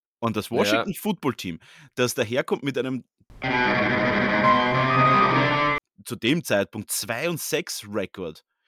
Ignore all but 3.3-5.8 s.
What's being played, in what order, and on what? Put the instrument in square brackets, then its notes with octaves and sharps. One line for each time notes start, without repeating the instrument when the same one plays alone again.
[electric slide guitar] C3
B2
G#2
B2
G#2
B2
G#2
B2
G#2
B2
G#2
[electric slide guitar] B2 [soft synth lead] C6
[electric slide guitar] C3 [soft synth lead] D6
[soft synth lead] D#6
[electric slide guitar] B2
[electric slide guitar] C3 [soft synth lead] D#6
[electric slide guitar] G3
[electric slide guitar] F3 [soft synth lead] D6
[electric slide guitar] D#3
[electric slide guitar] D3 [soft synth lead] D6
[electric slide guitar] D3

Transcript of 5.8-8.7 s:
zu dem Zeitpunkt 2 und 6 Rekord